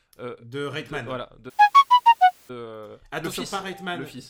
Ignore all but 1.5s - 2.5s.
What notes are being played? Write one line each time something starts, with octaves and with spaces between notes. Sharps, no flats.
G#5
C#6
B5
A#5
F#5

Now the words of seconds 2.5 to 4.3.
euh, fils, pas Reitman, le fils.